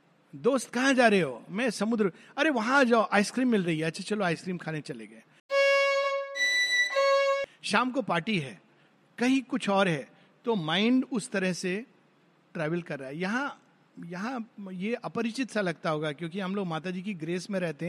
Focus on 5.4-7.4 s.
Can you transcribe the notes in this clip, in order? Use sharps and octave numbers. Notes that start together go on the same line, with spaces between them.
C#5
B6
C#5